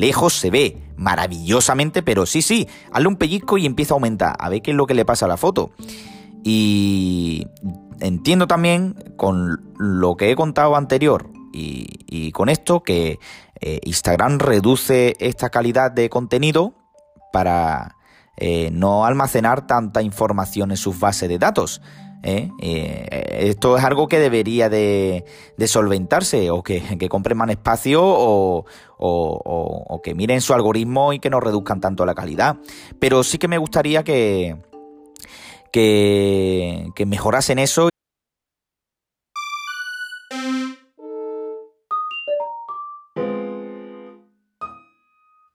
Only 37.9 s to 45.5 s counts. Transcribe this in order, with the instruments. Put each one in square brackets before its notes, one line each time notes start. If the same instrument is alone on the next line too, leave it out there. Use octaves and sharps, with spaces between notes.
[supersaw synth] D6
F#6
C4
[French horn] D#4 [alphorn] A4
[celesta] D#6
F7
D5
A#5
D6
[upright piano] F3 G#3 B3 C4
D#6